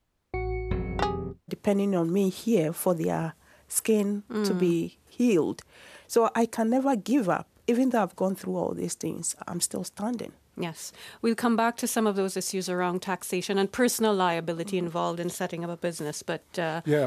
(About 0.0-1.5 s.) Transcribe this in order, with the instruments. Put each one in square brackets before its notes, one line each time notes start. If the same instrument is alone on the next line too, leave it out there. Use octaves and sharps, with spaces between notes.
[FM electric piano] A1 F#4 C#7
[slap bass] E1 F2 F#3
[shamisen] G4 G#4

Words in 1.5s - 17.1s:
depending on me here for their skin to be healed. So I can never give up, even though I've gone through all these things. I'm still standing. Yes. We'll come back to some of those issues around taxation and personal liability involved in setting up a business. But uh, Yeah,